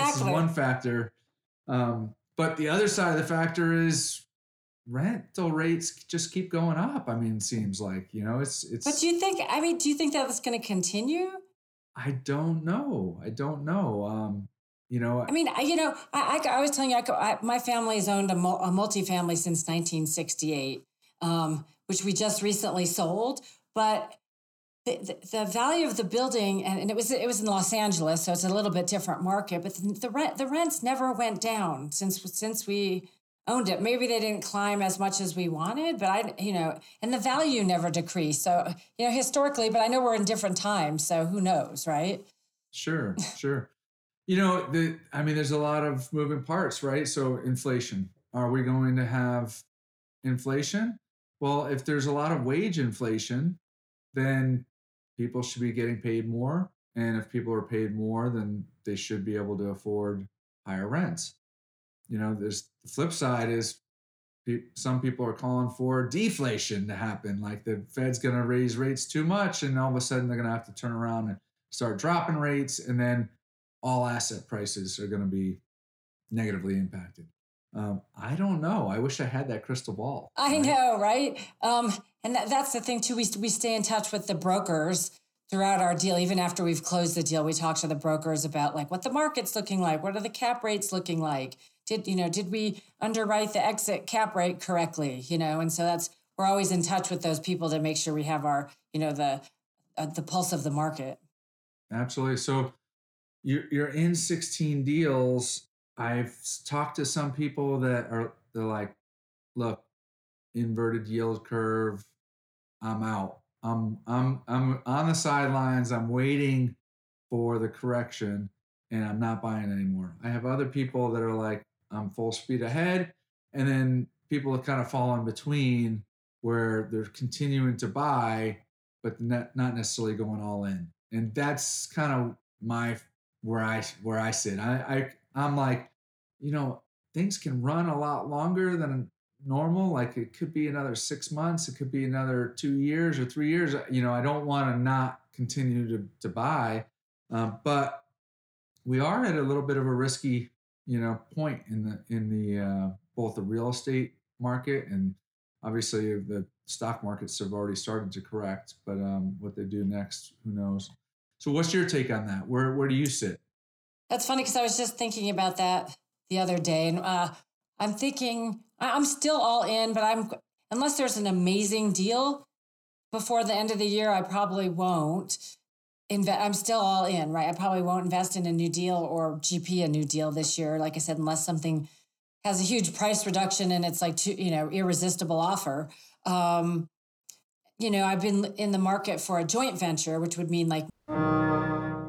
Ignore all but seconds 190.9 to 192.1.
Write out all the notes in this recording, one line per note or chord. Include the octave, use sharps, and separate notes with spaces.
B1 D#3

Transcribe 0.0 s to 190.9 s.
rates is one factor, um, but the other side of the factor is rental rates just keep going up. I mean, it seems like you know it's it's. But do you think? I mean, do you think that that's going to continue? I don't know. I don't know. Um, you know, I mean, I, you know, I, I, I was telling you, I, my family has owned a, a multifamily since 1968, um, which we just recently sold. But the, the, value of the building, and, and, it was it was in Los Angeles, so it's a little bit different market. But the, the rent the rents never went down since since we owned it. Maybe they didn't climb as much as we wanted, but I, you know, and the value never decreased. So, you know, historically, but I know we're in different times, so who knows, right? Sure, sure. You know, the, I mean, there's a lot of moving parts, right? So, inflation. Are we going to have inflation? Well, if there's a lot of wage inflation, then people should be getting paid more. And if people are paid more, then they should be able to afford higher rents. You know, there's the flip side is some people are calling for deflation to happen, like the Fed's going to raise rates too much, and all of a sudden they're going to have to turn around and start dropping rates, and then all asset prices are going to be negatively impacted. Um, I don't know. I wish I had that crystal ball. I know, right? Um, and that, that's the thing too. We we stay in touch with the brokers throughout our deal. Even after we've closed the deal, we talk to the brokers about like what the market's looking like, what are the cap rates looking like. Did you know? Did we underwrite the exit cap rate correctly? You know, and so that's we're always in touch with those people to make sure we have our you know the uh, the pulse of the market. Absolutely. So you're you're in 16 deals. I've talked to some people that are they're like, look, inverted yield curve. I'm out. I'm I'm I'm on the sidelines. I'm waiting for the correction and I'm not buying anymore. I have other people that are like, I'm full speed ahead. And then people that kind of fall in between where they're continuing to buy, but not, not necessarily going all in. And that's kind of my where I where I sit. I, I I'm like, you know, things can run a lot longer than normal. Like it could be another six months, it could be another two years or three years. You know, I don't want to not continue to to buy, uh, but we are at a little bit of a risky, you know, point in the in the uh, both the real estate market and obviously the stock markets have already started to correct. But um, what they do next, who knows? So, what's your take on that? Where where do you sit? That's funny because I was just thinking about that the other day, and uh, I'm thinking I'm still all in, but I'm unless there's an amazing deal before the end of the year, I probably won't invest. I'm still all in, right? I probably won't invest in a new deal or GP a new deal this year. Like I said, unless something has a huge price reduction and it's like, too, you know, irresistible offer. Um, you know, I've been in the market for a joint venture, which would mean like